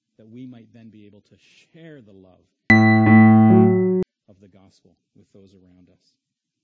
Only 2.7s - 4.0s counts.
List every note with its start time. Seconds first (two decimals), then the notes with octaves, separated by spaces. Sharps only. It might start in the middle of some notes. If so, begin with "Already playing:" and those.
Already playing: A2 B6
3.06 A2
3.50 F#3